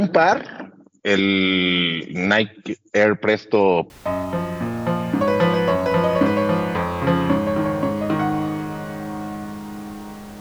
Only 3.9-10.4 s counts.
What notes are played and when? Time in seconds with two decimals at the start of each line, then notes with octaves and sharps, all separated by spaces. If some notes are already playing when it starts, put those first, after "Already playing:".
4.06 F#2 D#5
4.33 F3
4.61 A#2
4.87 F3
5.13 G#2
5.21 C#5
5.28 B4
5.40 F3 B4
5.54 B4
5.67 F#2 C#5
5.86 B4
5.94 F3
6.04 D#5
6.15 C#5
6.21 G#2
6.26 B4
6.37 C#5
6.49 F3
6.75 F2
7.02 C#3
7.07 F3
7.29 G#2 C#5
7.47 C#5
7.56 D#3
7.66 C#5
7.83 G#2 C#5
8.01 D#5
8.10 D#3
8.19 F#5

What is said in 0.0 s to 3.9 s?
un par, el Nike Air Presto